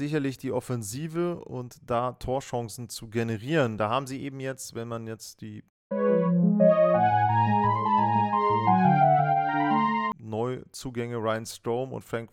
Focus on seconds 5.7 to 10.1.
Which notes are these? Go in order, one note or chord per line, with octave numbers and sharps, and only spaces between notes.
G#3 B4 C#5
F3
F3
G#3
F3 C#5 D#5
F3
A2 F#5 G#5
A2
A2 G#5 A#5
G#3
A2 B5
C6
G#3 A5 B5
A2 G#5 A#5
G#3
G#3 A#5 C6
A2
F#3 F#5 G#5
D3 F5 G5
D3 E5 F#5
D3 F5 G5
D3 F5 G5
D3 A#5
B5
A3 A#5 C6
A3